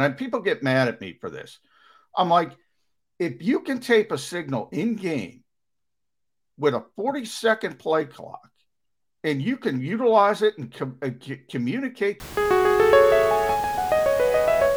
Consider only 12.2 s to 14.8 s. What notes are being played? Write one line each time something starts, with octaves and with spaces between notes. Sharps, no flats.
G#4
F#4
G#4
A4
C#5
E5
G#5
G#5
G#5
F#5
D#5
C#5
B4
D#5
E5
C#5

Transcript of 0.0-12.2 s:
I, people get mad at me for this. I'm like, if you can tape a signal in game with a 40 second play clock and you can utilize it and com- uh, communicate